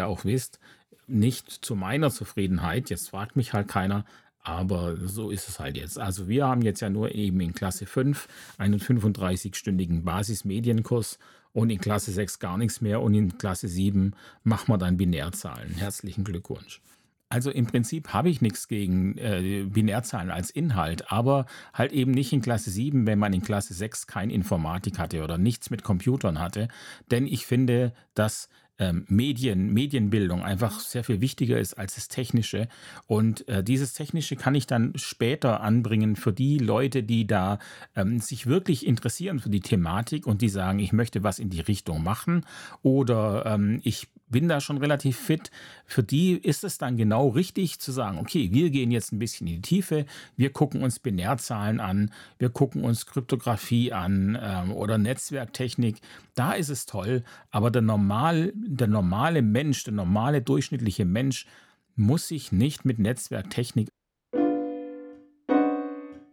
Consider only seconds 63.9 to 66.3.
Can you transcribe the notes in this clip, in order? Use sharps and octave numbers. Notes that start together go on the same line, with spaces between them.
B3 D4 F4
C#4 D4 B4 C5 D#5 F#5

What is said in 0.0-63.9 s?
auch wisst, nicht zu meiner Zufriedenheit. Jetzt fragt mich halt keiner, aber so ist es halt jetzt. Also wir haben jetzt ja nur eben in Klasse 5 einen 35-stündigen Basismedienkurs und in Klasse 6 gar nichts mehr und in Klasse 7 machen wir dann Binärzahlen. Herzlichen Glückwunsch. Also im Prinzip habe ich nichts gegen äh, Binärzahlen als Inhalt, aber halt eben nicht in Klasse 7, wenn man in Klasse 6 kein Informatik hatte oder nichts mit Computern hatte. Denn ich finde, dass ähm, Medien, Medienbildung einfach sehr viel wichtiger ist als das Technische. Und äh, dieses Technische kann ich dann später anbringen für die Leute, die da ähm, sich wirklich interessieren für die Thematik und die sagen, ich möchte was in die Richtung machen oder ähm, ich bin da schon relativ fit. Für die ist es dann genau richtig zu sagen, okay, wir gehen jetzt ein bisschen in die Tiefe, wir gucken uns Binärzahlen an, wir gucken uns Kryptographie an ähm, oder Netzwerktechnik. Da ist es toll, aber der, normal, der normale Mensch, der normale durchschnittliche Mensch muss sich nicht mit Netzwerktechnik